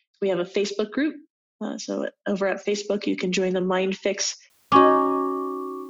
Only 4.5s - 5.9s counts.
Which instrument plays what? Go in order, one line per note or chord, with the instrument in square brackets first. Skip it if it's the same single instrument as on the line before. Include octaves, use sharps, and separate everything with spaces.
[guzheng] C#4 D#4 [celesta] F#4 C#6 D6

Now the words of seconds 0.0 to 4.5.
We have a Facebook group. Uh, so over at Facebook, you can join the MindFix